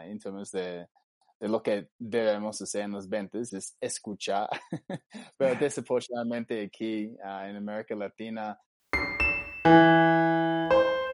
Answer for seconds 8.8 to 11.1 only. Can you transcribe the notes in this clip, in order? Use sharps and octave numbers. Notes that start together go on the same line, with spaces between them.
C7
E7
E3
C5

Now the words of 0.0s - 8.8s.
en términos de, de lo que debemos hacer en las ventas, es escuchar. Pero desafortunadamente aquí ah, en América Latina,